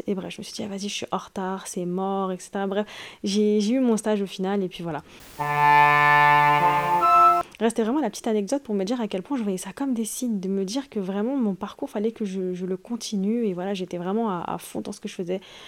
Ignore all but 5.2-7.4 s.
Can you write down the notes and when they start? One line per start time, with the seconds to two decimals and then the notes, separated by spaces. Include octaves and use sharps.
5.40 D3 A5
6.60 F3
7.02 F4 E6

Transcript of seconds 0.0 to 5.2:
Et bref, je me suis dit, ah, vas-y, je suis en retard, c'est mort, etc. Bref, j'ai eu mon stage au final. Et puis voilà.